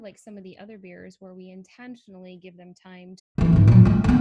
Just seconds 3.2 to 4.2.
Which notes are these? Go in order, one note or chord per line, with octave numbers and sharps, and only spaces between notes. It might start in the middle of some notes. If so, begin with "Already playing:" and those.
C#3 E3
G#2 B2
A#2 F#3
G#3 A3
D3 B3